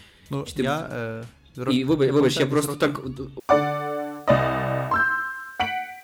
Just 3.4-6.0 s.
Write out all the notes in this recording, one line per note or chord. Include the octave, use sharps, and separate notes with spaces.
D3 D4 D5 F#5 D6
C2 D5 D#5
C6 E6 G6
F#5 B6 D7 F#7